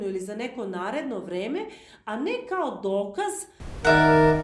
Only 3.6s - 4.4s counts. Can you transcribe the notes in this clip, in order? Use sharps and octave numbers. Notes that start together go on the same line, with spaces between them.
D#3 A#4 D5 E5 F#5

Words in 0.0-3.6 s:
ili za neko naredno vreme, a ne kao dokaz